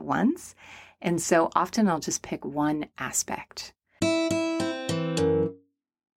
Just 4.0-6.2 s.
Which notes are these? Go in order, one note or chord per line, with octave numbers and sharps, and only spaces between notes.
E4
E4
C4
E3
F#2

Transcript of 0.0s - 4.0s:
once. And so often I'll just pick one aspect.